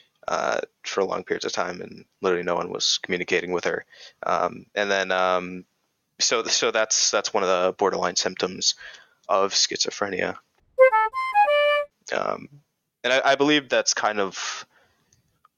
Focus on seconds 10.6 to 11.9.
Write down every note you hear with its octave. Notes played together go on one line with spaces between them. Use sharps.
C5
A4
C6
G#5
D5